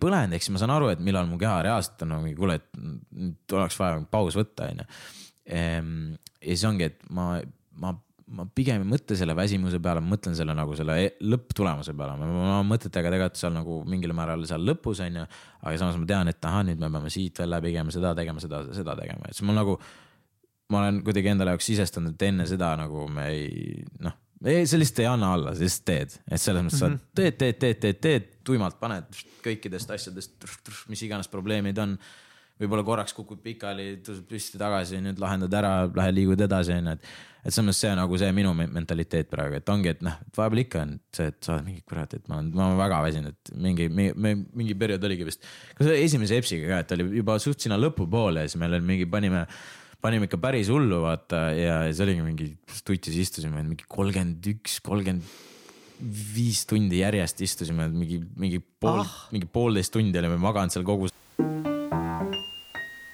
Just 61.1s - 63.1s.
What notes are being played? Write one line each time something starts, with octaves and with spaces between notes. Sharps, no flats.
D#3
D4
E2
G3
F7
A#6